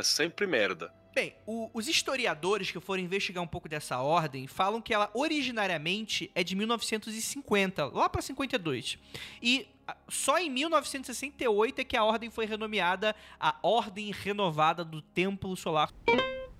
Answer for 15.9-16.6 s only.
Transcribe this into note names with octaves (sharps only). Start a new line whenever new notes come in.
A#4
B3
C5